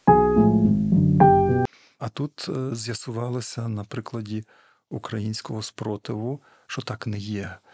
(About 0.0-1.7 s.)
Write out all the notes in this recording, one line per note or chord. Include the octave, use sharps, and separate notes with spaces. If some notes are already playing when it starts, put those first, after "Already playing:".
B1 G#4 G#5
A2 F3 G#3
G#1
F#2 D3
F#1 G4 G5
B2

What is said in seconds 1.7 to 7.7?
А тут е, з'ясувалося на прикладі українського спротиву, що так не є,